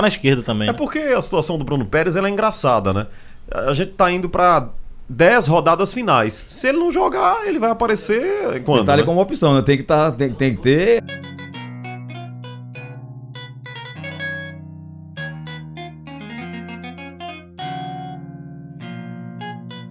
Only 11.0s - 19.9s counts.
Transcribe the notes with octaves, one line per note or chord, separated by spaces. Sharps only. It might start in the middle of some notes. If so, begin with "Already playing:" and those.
Already playing: F#2 C#3 F3
C#5
B4
B4
B1 B2 A#4
F#4
D#4
F4
B4
C#2 B2 B4
B4
B4
A#4
B4
F#2 D#3
C#5
B4
C#5
D#2 D#3 C#5
B4
F4
C#4
G#3
A#3
F2 F3 B3
A#3
A#3
B3
C#4
F4
D#4
D#2 C#3 F3 F#4
B1 A#2 F3
G#4
B4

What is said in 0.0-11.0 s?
na esquerda também. É né? porque a situação do Bruno Pérez ela é engraçada, né? A gente tá indo pra 10 rodadas finais. Se ele não jogar, ele vai aparecer quando? tá ali né? como opção, né? Tem que, tá, tem, tem que ter